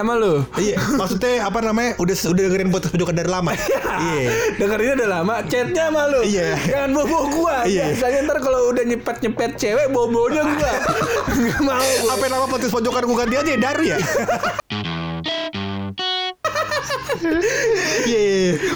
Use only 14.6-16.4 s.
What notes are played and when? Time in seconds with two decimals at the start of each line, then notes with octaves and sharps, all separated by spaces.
14.72 G#2
14.85 E2
15.26 D#4 E5
15.54 G2
15.99 F#4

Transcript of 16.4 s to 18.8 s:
Iya. iya, iya.